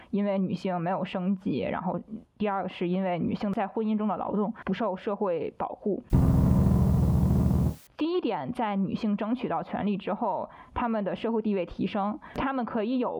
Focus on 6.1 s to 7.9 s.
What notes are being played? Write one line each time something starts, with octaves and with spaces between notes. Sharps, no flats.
D#1 C2 F2